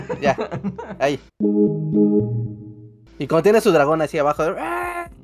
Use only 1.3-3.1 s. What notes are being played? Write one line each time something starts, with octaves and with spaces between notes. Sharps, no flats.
G#3 D#4 G#4
D#3
G#3 D#4 G#4
A#2